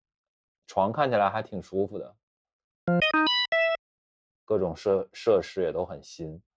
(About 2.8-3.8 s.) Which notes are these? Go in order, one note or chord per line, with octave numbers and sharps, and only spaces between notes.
F3
D#5
D#4
B5
E5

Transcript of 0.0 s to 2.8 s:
床看起来还挺舒服的，